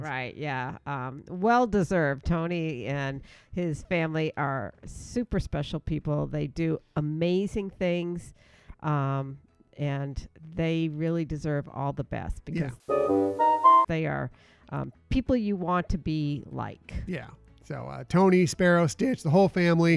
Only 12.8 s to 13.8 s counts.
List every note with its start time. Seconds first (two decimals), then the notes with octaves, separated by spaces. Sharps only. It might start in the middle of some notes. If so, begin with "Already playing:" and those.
12.89 D2 C#3 D5 D#6
13.08 G2
13.38 D#4 B4 A#5
13.62 E4 A#5 C6